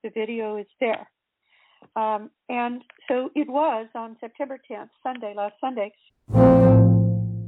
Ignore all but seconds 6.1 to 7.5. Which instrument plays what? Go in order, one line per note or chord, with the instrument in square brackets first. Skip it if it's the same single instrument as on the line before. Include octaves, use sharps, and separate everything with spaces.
[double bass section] A#1 A2 F3 C4